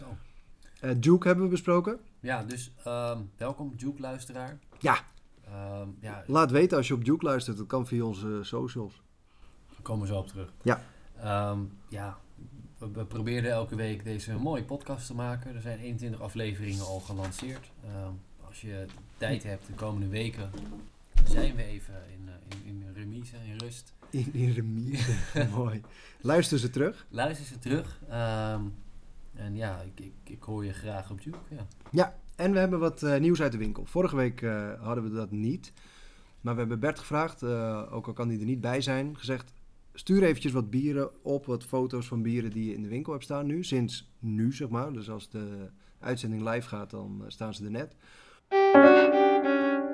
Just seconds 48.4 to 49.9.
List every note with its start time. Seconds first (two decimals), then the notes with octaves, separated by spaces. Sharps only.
48.52 G4
48.74 C#4
48.83 D4 F#4
49.14 G4
49.46 C#4